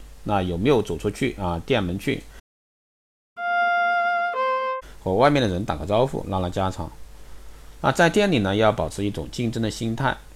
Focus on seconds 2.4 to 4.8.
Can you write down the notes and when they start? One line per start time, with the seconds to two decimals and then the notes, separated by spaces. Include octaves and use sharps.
3.42 F5
4.36 C5